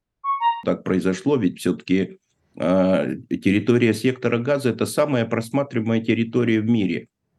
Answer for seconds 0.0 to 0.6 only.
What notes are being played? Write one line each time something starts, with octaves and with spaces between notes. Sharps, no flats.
C#6
A#5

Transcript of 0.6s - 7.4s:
так произошло, ведь все-таки территория сектора газа– это самая просматриваемая территория в мире.